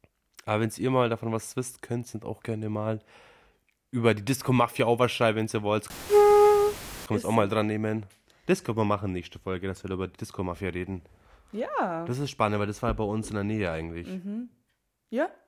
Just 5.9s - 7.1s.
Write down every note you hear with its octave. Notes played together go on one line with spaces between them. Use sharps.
G#4